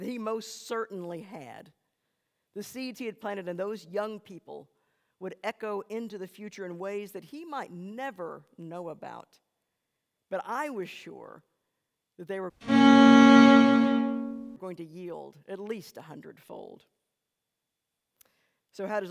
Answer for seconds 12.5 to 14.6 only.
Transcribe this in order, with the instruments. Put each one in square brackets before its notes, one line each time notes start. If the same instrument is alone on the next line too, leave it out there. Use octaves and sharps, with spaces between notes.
[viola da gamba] A#3 C#4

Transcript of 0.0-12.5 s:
he most certainly had. The seeds he had planted in those young people would echo into the future in ways that he might never know about. But I was sure that they were